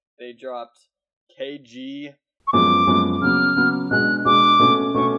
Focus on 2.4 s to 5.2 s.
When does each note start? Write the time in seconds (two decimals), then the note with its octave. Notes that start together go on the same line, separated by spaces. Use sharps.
2.47 C#6
2.53 F#2 F3 G#3 B3 D6
2.87 F#2 F3 G#3 B3
3.22 C#3 F#3 B3 F6
3.56 C#3 F#3 B3
3.91 B2 G#3 D4 F#6
4.25 B2 G#3 D4 D6
4.59 B2 A3 C#4
4.94 B2 A3 C#4 C#6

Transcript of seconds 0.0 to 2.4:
They dropped KG